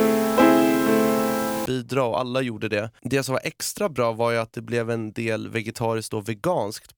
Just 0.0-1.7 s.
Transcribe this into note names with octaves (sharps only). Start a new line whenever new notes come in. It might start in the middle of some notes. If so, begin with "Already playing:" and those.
Already playing: A3 C4 E4 G#4
C4 E4 G#4 C5
A3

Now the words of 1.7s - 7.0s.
bidra och alla gjorde det. Det som var extra bra var ju att det blev en del vegetariskt och veganskt